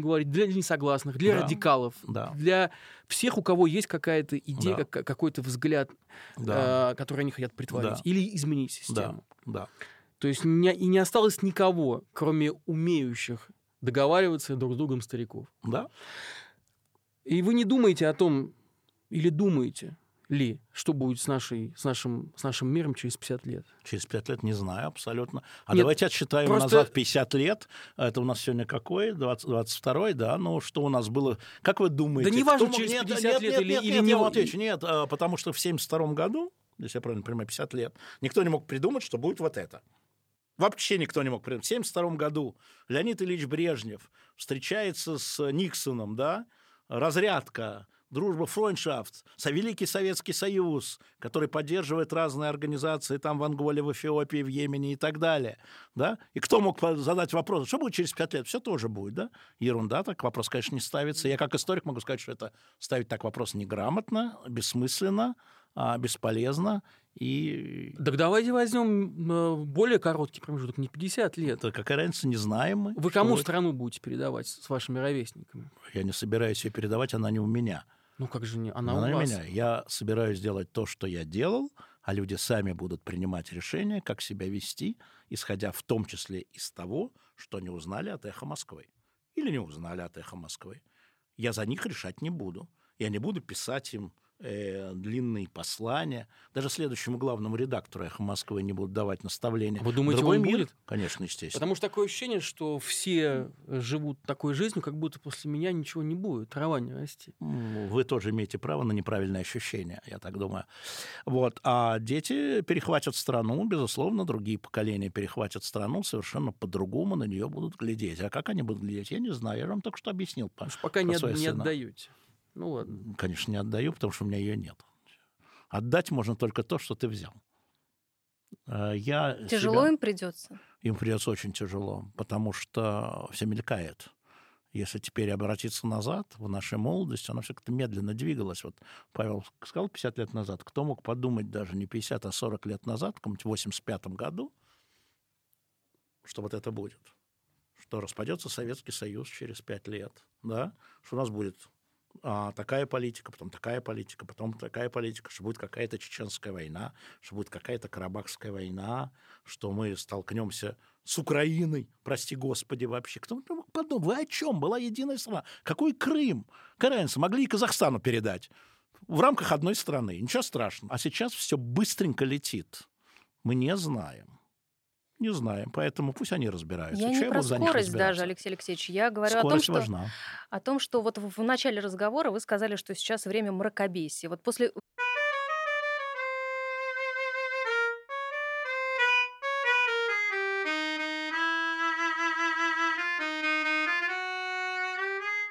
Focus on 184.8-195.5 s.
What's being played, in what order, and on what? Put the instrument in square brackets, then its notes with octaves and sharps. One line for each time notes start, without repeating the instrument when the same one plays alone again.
[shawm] B4
D5
C#5
D#5
D5
D5
C#5
C5
A#4
C#5
D5
C5
B4
C#5
B4
A#4
G#4
G4
D#4
D#4
E4
F4
D#4
D#4
D#4
F4
F4
F#4
G4
G#4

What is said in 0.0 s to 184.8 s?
говорить, для несогласных, для Да. радикалов, Да. для всех, у кого есть какая-то идея, Да. как- какой-то взгляд, Да. э, который они хотят притворить, Да. или изменить Да, систему. да. То есть не, и не осталось никого, кроме умеющих договариваться друг с другом стариков. Да. И вы не думаете о том, или думаете ли, что будет с, нашей, с, нашим, с нашим миром через 50 лет? Через пять лет не знаю абсолютно. А Нет, давайте отсчитаем просто- назад 50 лет. Это у нас сегодня какой? 20, 22 да? Ну, что у нас было? Как вы думаете? Да не важно, кто через нет, 50 нет, лет нет, или- нет, или нет, не- я вам отвечу. Нет, а, потому что в 72 году, если я правильно понимаю, 50 лет, никто не мог придумать, что будет вот это. Вообще никто не мог придумать. В 1972 году Леонид Ильич Брежнев встречается с Никсоном, да, разрядка, дружба, фройндшафт, со Великий Советский Союз, который поддерживает разные организации там в Анголе, в Эфиопии, в Йемене и так далее. Да? И кто мог задать вопрос, что будет через пять лет? Все тоже будет, да? Ерунда, так вопрос, конечно, не ставится. Я как историк могу сказать, что это ставить так вопрос неграмотно, бессмысленно, бесполезно. И Так давайте возьмем э, более короткий промежуток, не 50 лет. это какая разница, не знаем мы. Вы кому это. страну будете передавать с вашими ровесниками? Я не собираюсь ее передавать, она не у меня. Ну как же не? Она, Она, у не вас. меня. Я собираюсь делать то, что я делал, а люди сами будут принимать решения, как себя вести, исходя в том числе из того, что они узнали от «Эхо Москвы». Или не узнали от «Эхо Москвы». Я за них решать не буду. Я не буду писать им э, длинные послания. Даже следующему главному редактору «Эхо Москвы» не будут давать наставления. Вы думаете, Другой он мир, будет? Конечно, естественно. Потому что такое ощущение, что все живут такой жизнью, как будто после меня ничего не будет, трава не расти. Ну, Вы тоже имеете право на неправильное ощущение, я так думаю. Вот. А дети перехватят страну, безусловно, другие поколения перехватят страну, совершенно по-другому на нее будут глядеть. А как они будут глядеть, я не знаю. Я же вам только что объяснил. по- пока про не, от- не отдаете. Ну ладно. Конечно, не отдаю, потому что у меня ее нет. Отдать можно только то, что ты взял. Э, Я Тяжело себя- им придется. им придется очень тяжело, потому что все мелькает. Если теперь обратиться назад, в нашей молодости, она все как-то медленно двигалась. Вот Павел сказал 50 лет назад, кто мог подумать даже не 50, а 40 лет назад, в каком-нибудь 85 году, что вот это будет. Что распадется Советский Союз через 5 лет, да? что у нас будет а, такая политика, потом такая политика, потом такая политика, что будет какая-то чеченская война, что будет какая-то карабахская война, что мы столкнемся с Украиной, прости господи, вообще. Кто мог подумать? Вы о чем? Была единая страна. Какой Крым? Каренцы могли и Казахстану передать в рамках одной страны. Ничего страшного. А сейчас все быстренько летит. Мы не знаем. Не знаем, поэтому пусть они разбираются. Я Чего не про скорость даже, Алексей Алексеевич. Я говорю скорость о том, что, важна. о том, что вот в начале разговора вы сказали, что сейчас время мракобесия. Вот после в